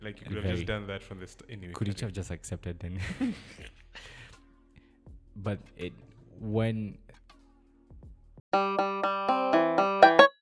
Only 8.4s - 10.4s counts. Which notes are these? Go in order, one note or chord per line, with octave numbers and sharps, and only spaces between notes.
G3
G3
G3
C4
E3
G3
E3 G5
C#5